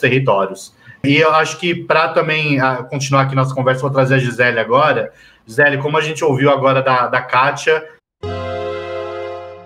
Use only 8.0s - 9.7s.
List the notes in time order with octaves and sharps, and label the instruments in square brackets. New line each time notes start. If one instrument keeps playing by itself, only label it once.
[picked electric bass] F#2 B3 [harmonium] F3 F4 [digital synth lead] G#4 [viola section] C5 E5 F5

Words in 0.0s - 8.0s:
territórios. E eu acho que para também continuar aqui nossa conversa, vou trazer a Gisele agora. Gisele, como a gente ouviu agora da, da Kátia,